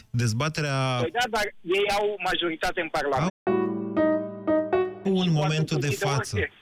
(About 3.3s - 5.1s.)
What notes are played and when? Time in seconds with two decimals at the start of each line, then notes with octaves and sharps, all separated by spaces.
3.47 A2 G3 F#4
3.97 D#4
4.47 D#4
4.73 F#4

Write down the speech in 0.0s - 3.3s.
Dezbaterea Păi da, dar ei au majoritate în Parlament.